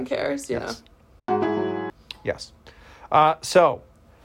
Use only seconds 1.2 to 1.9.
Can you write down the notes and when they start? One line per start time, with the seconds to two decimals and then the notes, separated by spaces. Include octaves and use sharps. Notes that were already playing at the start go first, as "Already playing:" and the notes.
1.28 G#2 F#4
1.42 G#2 E4 G#4
1.57 F#3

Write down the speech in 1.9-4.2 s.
Yes. Uh, so,